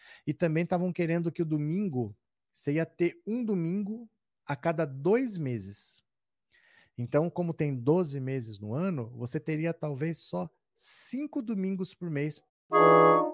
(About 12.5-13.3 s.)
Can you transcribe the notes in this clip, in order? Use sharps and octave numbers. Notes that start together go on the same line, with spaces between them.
E3 D4 D#4 F4 G#4 C#6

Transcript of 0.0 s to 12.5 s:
E também estavam querendo que o domingo, você ia ter um domingo a cada dois meses. Então, como tem 12 meses no ano, você teria talvez só cinco domingos por mês,